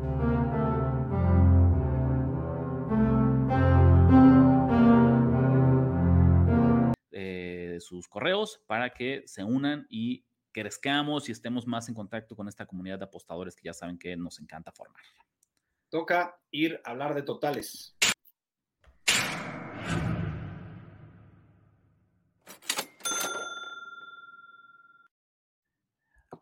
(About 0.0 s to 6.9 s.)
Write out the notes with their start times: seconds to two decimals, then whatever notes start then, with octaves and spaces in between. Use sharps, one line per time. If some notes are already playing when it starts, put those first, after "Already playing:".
Already playing: D2 C3
0.20 A#3
0.51 D2 C3 A3
1.10 F2 C3 G3
1.69 D2 C3
2.29 E2 C3
2.88 C2 C3 A3
3.48 F2 C3 C4
4.08 E2 C3 C4
4.69 E2 C3 A#3
5.28 E2 C3
5.88 F2 C3
6.47 E2 C3 A#3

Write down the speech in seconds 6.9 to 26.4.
eh, sus correos para que se unan y crezcamos y estemos más en contacto con esta comunidad de apostadores que ya saben que nos encanta formar. Toca ir a hablar de totales.